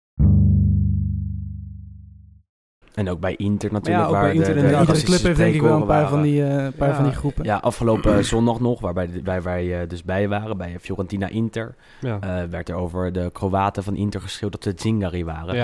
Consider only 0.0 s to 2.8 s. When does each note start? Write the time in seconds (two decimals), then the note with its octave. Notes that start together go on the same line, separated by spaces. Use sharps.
0.20 D2 G2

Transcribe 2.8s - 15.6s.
En ook bij Inter natuurlijk. ook waar bij de- Inter de inderdaad. Iedere club heeft denk ik wel een paar van die, eh, paar Ja. van die groepen. Ja, afgelopen zondag nog, waarbij de- waar wij eh, dus bij waren, bij Fiorentina Inter, Ja, eh, werd er over de Kroaten van Inter geschreeuwd dat ze Zingari waren, Ja,